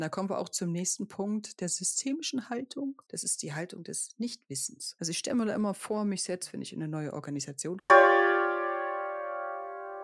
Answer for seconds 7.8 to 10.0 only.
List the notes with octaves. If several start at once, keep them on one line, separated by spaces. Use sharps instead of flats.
F4 G4 C#5 D5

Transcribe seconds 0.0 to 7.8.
Und da kommen wir auch zum nächsten Punkt der systemischen Haltung. Das ist die Haltung des Nichtwissens. Also ich stelle mir da immer vor, mich setzt, wenn ich in eine neue Organisation